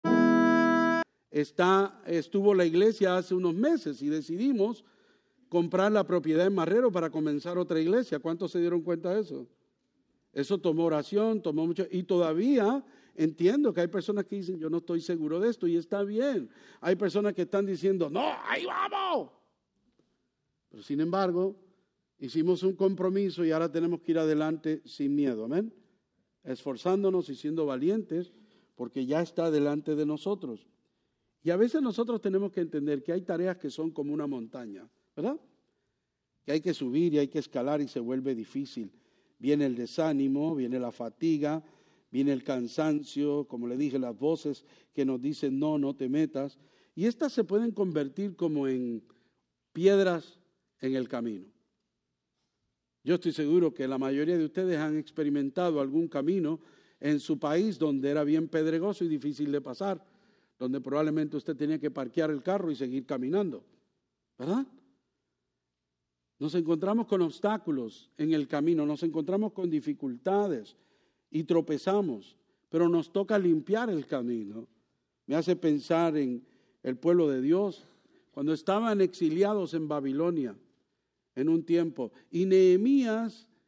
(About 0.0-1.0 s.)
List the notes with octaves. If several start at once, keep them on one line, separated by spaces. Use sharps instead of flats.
E3 G#3 B3 E4